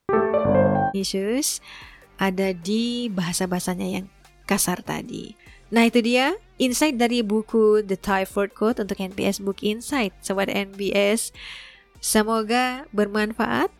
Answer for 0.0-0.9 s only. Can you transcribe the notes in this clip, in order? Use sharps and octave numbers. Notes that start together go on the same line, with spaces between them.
G4
A3 A4
D5
G1
C5
G5